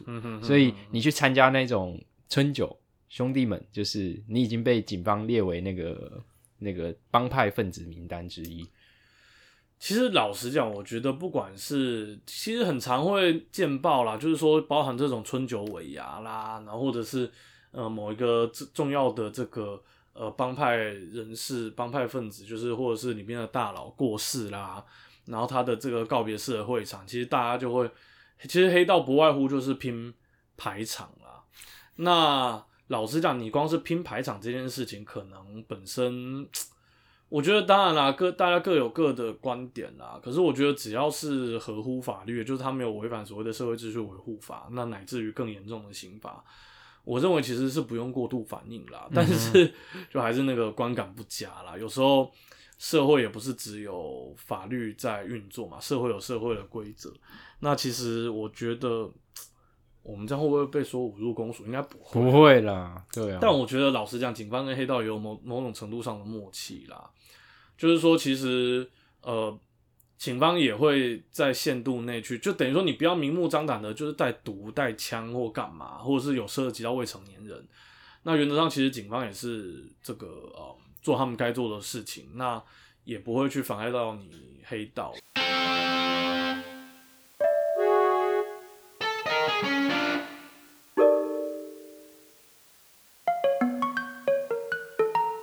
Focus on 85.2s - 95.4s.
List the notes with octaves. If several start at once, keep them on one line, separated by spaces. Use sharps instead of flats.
C4 A4
D5 E5
F#4 G#4
A4
A#4 D#5
G#4
C#4
D4 F4
D#4 G4 A4 A#4 D5 D#5
F5
C#5
B3
C#6
G6
C#5
A#4
F#6
A4
A#5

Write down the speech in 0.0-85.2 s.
嗯哼所以你去参加那种春酒，兄弟们，就是你已经被警方列为那个那个帮派分子名单之一。其实老实讲，我觉得不管是其实很常会见报啦，就是说包含这种春酒尾牙啦，然后或者是呃某一个重重要的这个呃帮派人士、帮派分子，就是或者是里面的大佬过世啦，然后他的这个告别式的会场，其实大家就会，其实黑道不外乎就是拼排场啦。那老实讲，你光是拼排场这件事情，可能本身。我觉得当然啦，各大家各有各的观点啦。可是我觉得只要是合乎法律，就是他没有违反所谓的社会秩序维护法，那乃至于更严重的刑罚，我认为其实是不用过度反应啦。但是就还是那个观感不佳啦。有时候社会也不是只有法律在运作嘛，社会有社会的规则。那其实我觉得我们这样会不会被说侮辱公署？应该不会。不会啦，对啊。但我觉得老实讲，警方跟黑道也有某某种程度上的默契啦。就是说，其实呃，警方也会在限度内去，就等于说你不要明目张胆的，就是带毒、带枪或干嘛，或者是有涉及到未成年人。那原则上，其实警方也是这个呃做他们该做的事情，那也不会去妨碍到你黑道啦。